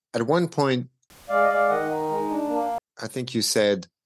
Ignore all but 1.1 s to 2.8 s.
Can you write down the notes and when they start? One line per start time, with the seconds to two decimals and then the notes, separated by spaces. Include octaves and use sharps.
1.29 G#3 D5 F5
1.43 D#5
1.49 G#3 D5 F5
1.69 D#3 D#5 F#5
1.90 D#4
2.09 G#3
2.29 D4
2.48 A#3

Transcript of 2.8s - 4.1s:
I think you said